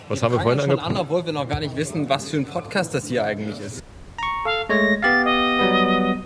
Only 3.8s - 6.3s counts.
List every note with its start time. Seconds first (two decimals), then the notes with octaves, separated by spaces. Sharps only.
4.18 A#5 C#6
4.45 A4 F5
4.69 G#3 A3 C#5 A#6
5.03 B3 G4 F5 A6
5.25 D#5
5.59 F#3 G3 B3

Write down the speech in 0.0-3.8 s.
Was haben wir vorhin schon an, obwohl wir noch gar nicht wissen, was für ein Podcast das hier eigentlich ist.